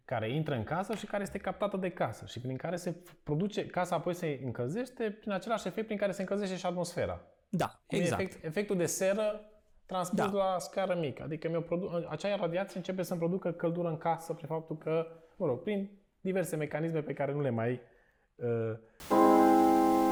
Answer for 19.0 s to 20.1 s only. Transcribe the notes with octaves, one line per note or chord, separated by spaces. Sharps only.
G#3 C4 E4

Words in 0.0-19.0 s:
care intră în casă și care este captată de casă și prin care se produce, casa apoi se încălzește prin același efect prin care se încălzește și atmosfera. Da, Cum e exact. Efect, efectul de seră transpus Da. la scară mică. Adică mi-o produ- acea radiație începe să-mi producă căldură în casă prin faptul că, mă rog, prin diverse mecanisme pe care nu le mai uh,